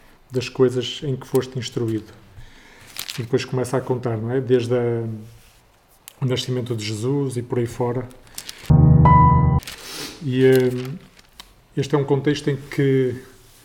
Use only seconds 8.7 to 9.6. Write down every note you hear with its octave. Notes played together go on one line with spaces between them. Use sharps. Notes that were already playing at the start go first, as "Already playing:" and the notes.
Already playing: F1 D#2 D#3
B5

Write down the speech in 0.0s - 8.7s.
das coisas em que foste instruído. E depois começa a contar, não é? Desde a, o nascimento de Jesus e por aí fora.